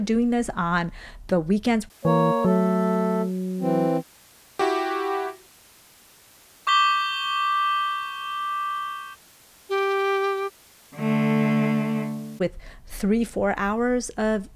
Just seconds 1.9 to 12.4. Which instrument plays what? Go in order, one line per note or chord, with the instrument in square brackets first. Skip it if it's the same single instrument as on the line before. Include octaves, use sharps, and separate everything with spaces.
[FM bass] E3 [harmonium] A#3 C#5
[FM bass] F#3 [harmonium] A3 A4
[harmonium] E3 C4
[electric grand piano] E4 F#4 G4
[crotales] C#6 D6 G6 B6 G7
[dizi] G4
[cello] D3 A3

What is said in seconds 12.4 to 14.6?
with three, four hours of